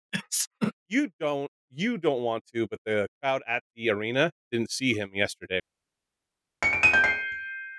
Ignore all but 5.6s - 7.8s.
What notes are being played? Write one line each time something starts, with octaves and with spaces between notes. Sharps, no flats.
C#7
D7
D#7
G6
C7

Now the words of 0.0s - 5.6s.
this. You don't you don't want to, but the crowd at the arena didn't see him yesterday,